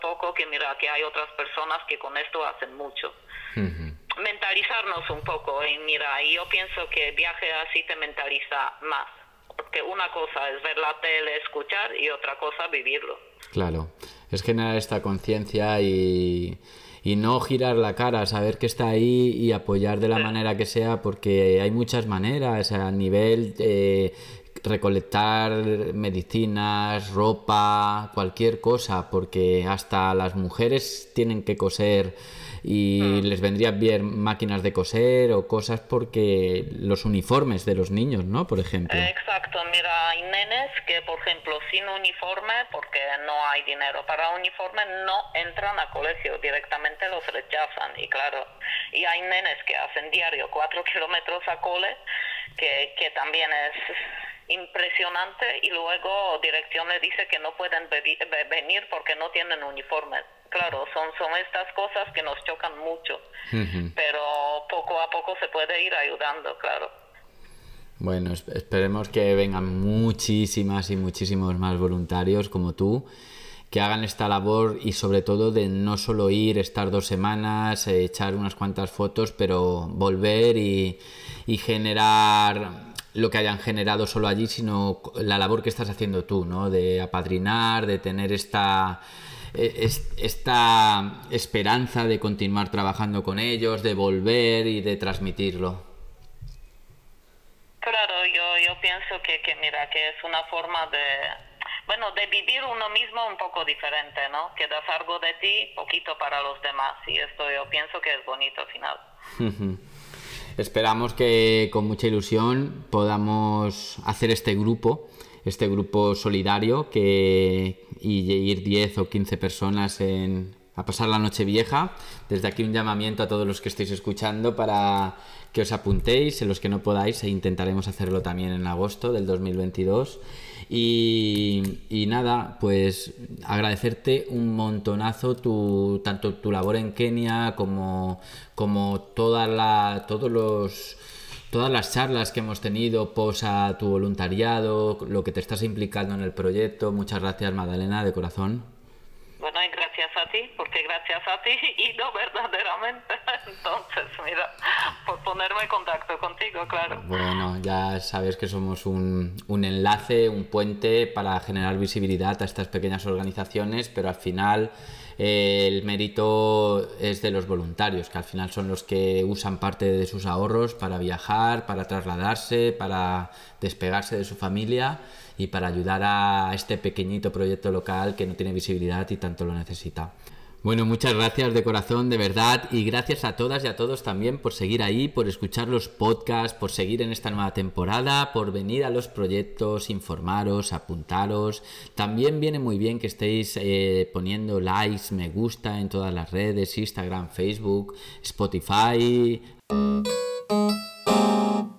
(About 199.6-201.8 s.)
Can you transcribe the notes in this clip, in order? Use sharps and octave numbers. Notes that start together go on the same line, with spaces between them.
C#2
B4 C#5
G#3
E5
C3 F#3 G#3 A#3 C4 C#4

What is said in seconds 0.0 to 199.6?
poco que, mira, que hay otras personas que con esto hacen mucho. Mentalizarnos un poco, y mira, yo pienso que el viaje así te mentaliza más. Porque una cosa es ver la tele, escuchar, y otra cosa vivirlo. Claro es generar esta conciencia y, no girar la cara, saber que está ahí y apoyar de la manera que sea, porque hay muchas maneras a nivel de recolectar medicinas, ropa, cualquier cosa, porque hasta las mujeres tienen que coser y mm. les vendría bien máquinas de coser o cosas porque los uniformes de los niños, ¿no? Por ejemplo. Exacto, mira, hay nenes que, por ejemplo, sin uniforme, porque no hay dinero para uniforme, no entran a colegio, directamente los rechazan. Y claro, y hay nenes que hacen diario cuatro kilómetros a cole, que, que también es impresionante, y luego dirección le dice que no pueden venir porque no tienen uniforme claro, son, son estas cosas que nos chocan mucho, pero poco a poco se puede ir ayudando, claro. Bueno, esperemos que vengan muchísimas y muchísimos más voluntarios como tú, que hagan esta labor y sobre todo de no solo ir, estar dos semanas, eh, echar unas cuantas fotos, pero volver y, y generar lo que hayan generado solo allí, sino la labor que estás haciendo tú, ¿no? De apadrinar, de tener esta eh, esta esperanza de continuar trabajando con ellos, de volver y de transmitirlo. Claro, yo, yo pienso que, que, mira, que es una forma de, bueno, de vivir uno mismo un poco diferente, ¿no? Que das algo de ti, poquito para los demás, y esto yo pienso que es bonito al final. Esperamos que con mucha ilusión podamos hacer este grupo este grupo solidario que, y ir 10 o 15 personas a pasar la noche vieja. Desde aquí un llamamiento a todos los que estéis escuchando para que os apuntéis, en los que no podáis, e intentaremos hacerlo también en agosto del 2022. Y, nada, pues agradecerte un montonazo tu, tanto tu labor en Kenia como, como toda la, todos los todas las charlas que hemos tenido, posa tu voluntariado, lo que te estás implicando en el proyecto. Muchas gracias, Magdalena, de corazón. Gracias a ti, porque gracias a ti y no verdaderamente. Entonces, mira, por ponerme en contacto contigo, claro. Bueno, ya sabes que somos un, un enlace, un puente para generar visibilidad a estas pequeñas organizaciones, pero al final el mérito es de los voluntarios, que al final son los que usan parte de sus ahorros para viajar, para trasladarse, para despegarse de su familia y para ayudar a este pequeñito proyecto local que no tiene visibilidad y tanto lo necesita. Bueno, muchas gracias de corazón, de verdad, y gracias a todas y a todos también por seguir ahí, por escuchar los podcasts, por seguir en esta nueva temporada, por venir a los proyectos, informaros, apuntaros. También viene muy bien que estéis eh, poniendo likes, me gusta en todas las redes, Instagram, Facebook, Spotify,